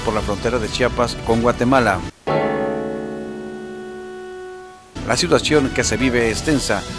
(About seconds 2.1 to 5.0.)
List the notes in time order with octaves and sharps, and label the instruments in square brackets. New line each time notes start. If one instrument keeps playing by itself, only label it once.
[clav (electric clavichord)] C#2 [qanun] D#3 D5 [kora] A3 C#4 A4 [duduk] F#4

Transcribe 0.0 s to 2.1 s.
por la frontera de Chiapas con Guatemala.